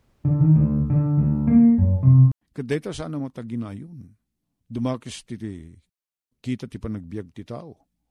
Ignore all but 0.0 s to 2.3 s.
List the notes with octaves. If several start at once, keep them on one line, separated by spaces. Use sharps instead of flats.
D3
D#3
D2
D3
D2
A#3
F#2
C3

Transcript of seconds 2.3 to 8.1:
Kadeta sana mo taginayon. Dumakis ti kita ti panagbiag ti tao.